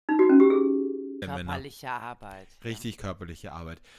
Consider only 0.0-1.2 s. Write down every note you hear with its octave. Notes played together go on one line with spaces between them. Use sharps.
D#4
F#4
C#4
G4
G#4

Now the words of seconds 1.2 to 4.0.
richtig Männer. körperliche Arbeit. Richtig körperliche Arbeit.